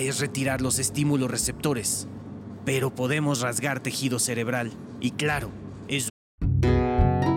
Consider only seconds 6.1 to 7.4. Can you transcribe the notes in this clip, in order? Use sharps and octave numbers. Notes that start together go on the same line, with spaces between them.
C2 F#2
B2 G#4
F#2 C#3
E4 A#5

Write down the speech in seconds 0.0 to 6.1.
es retirar los estímulos receptores, pero podemos rasgar tejido cerebral y claro, es